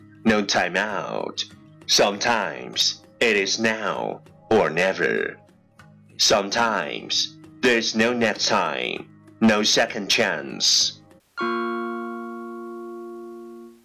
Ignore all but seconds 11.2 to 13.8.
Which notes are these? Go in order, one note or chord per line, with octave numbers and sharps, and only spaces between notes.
A#3 F4 C#6 F6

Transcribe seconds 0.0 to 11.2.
no time out. Sometimes it is now or never. Sometimes there is no next time, no second chance,